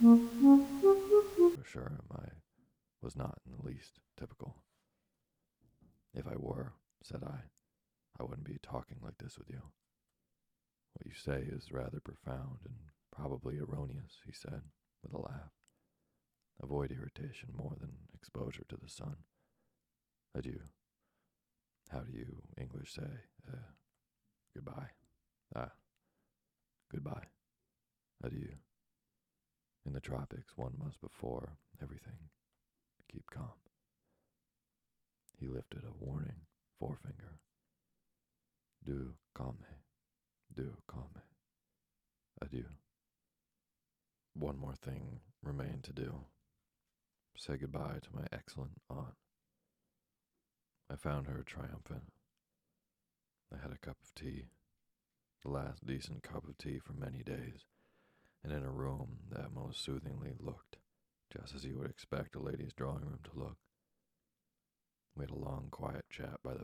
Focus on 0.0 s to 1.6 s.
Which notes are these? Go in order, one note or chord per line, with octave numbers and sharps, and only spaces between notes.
A#3
C#4
G4
G#4
F4